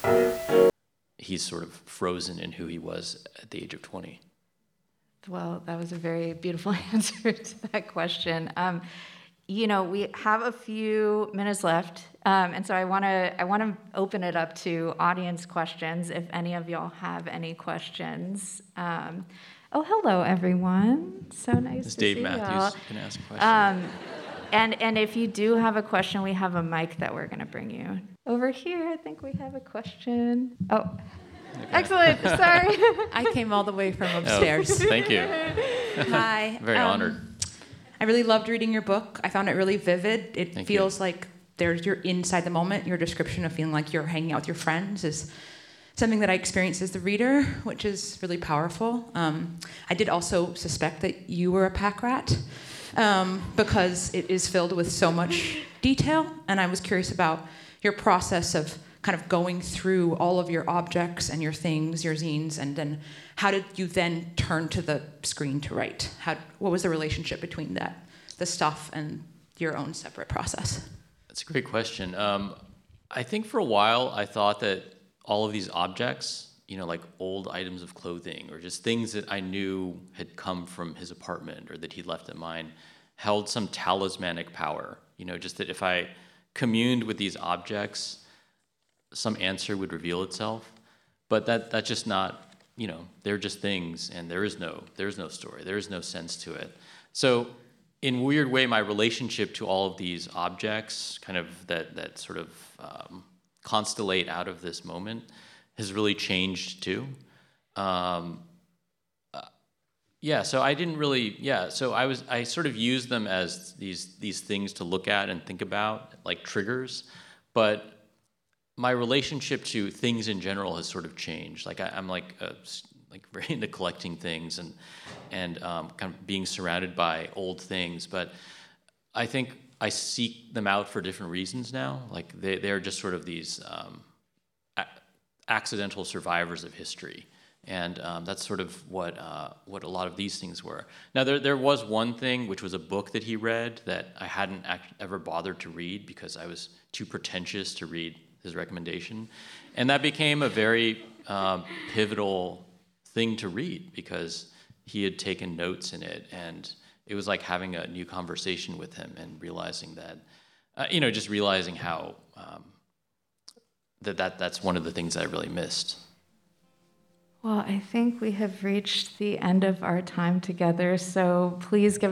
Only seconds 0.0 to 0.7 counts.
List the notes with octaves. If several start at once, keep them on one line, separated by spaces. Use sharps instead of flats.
B1 B2 A#3 E5
D#3 F#3 A#3 C#4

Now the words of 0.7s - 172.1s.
he's sort of frozen in who he was at the age of 20? Well, that was a very beautiful answer to that question. Um, you know, we have a few minutes left, um, and so I want to I want to open it up to audience questions. If any of y'all have any questions. Um, oh, hello, everyone. So nice this to Dave see Matthews y'all. can ask questions. Um, and and if you do have a question, we have a mic that we're gonna bring you over here. I think we have a question. Oh, excellent. Sorry. I came all the way from upstairs. Oh, thank you. Hi. Very Um, honored. I really loved reading your book. I found it really vivid. It Thank you. feels like there's you're inside the moment. Your description of feeling like you're hanging out with your friends is something that I experienced as the reader, which is really powerful. Um, I did also suspect that you were a pack rat um, because it is filled with so much detail, and I was curious about your process of kind of going through all of your objects and your things, your zines, and then how did you then turn to the screen to write? How, what was the relationship between that, the stuff, and your own separate process? That's a great question. Um, I think for a while I thought that all of these objects, you know, like old items of clothing or just things that I knew had come from his apartment or that he left at mine, held some talismanic power. You know, just that if I communed with these objects, some answer would reveal itself. But that that's just not, you know, they're just things and there is no there is no story. There is no sense to it. So in weird way, my relationship to all of these objects, kind of that that sort of um, constellate out of this moment, has really changed too. Um, yeah, so I didn't really. Yeah, so I was. I sort of used them as these these things to look at and think about, like triggers. But my relationship to things in general has sort of changed. Like I, I'm like a, like very into collecting things and and um, kind of being surrounded by old things. But I think I seek them out for different reasons now. Like they they're just sort of these um, a- accidental survivors of history. And um, that's sort of what uh, what a lot of these things were. Now there there was one thing which was a book that he read that I hadn't act- ever bothered to read because I was too pretentious to read his recommendation, and that became a very um, pivotal thing to read because he had taken notes in it, and it was like having a new conversation with him and realizing that, uh, you know, just realizing how um, that, that that's one of the things I really missed. Well, I think we have reached the end of our time together, so please give